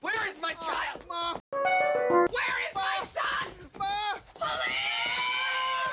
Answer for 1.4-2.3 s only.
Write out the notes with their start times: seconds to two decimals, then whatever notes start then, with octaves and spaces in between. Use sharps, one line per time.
1.53 C#5
1.65 F#5
1.80 D5
1.95 B4
2.10 F4